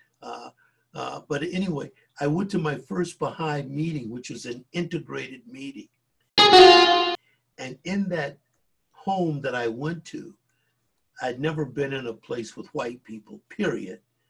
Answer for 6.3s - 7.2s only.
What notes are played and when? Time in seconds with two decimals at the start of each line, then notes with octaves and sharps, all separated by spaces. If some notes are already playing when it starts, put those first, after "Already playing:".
6.39 G#4
6.53 F#4
6.59 F4